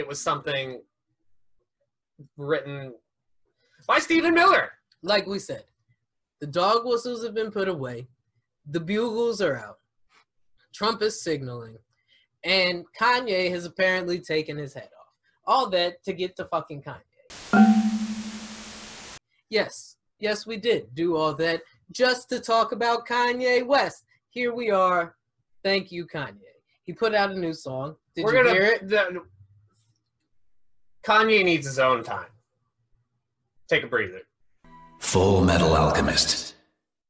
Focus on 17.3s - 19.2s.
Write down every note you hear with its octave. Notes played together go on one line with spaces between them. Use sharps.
G#3 A3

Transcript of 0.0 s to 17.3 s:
it was something written by Stephen Miller. Like we said, the dog whistles have been put away. The bugles are out. Trump is signaling. And Kanye has apparently taken his head off. All that to get to fucking Kanye.